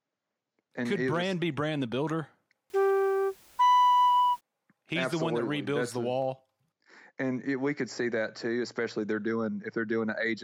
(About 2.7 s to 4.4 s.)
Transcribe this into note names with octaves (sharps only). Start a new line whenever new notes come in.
G4
B5